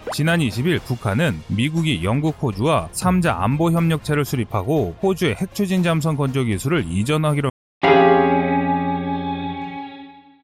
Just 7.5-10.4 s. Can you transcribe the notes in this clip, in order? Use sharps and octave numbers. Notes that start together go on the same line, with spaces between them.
F2 C#4 G4 G#4 F5 B5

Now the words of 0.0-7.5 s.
지난 20일 북한은 미국이 영국, 호주와 3자 안보협력체를 수립하고 호주의 핵추진 잠선 건조 기술을 이전하기로